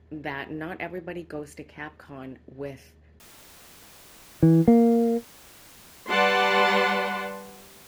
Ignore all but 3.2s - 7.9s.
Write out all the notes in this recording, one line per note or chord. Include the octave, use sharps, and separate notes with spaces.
E3
A#3
G3 B4 D5 F#5 A5 C6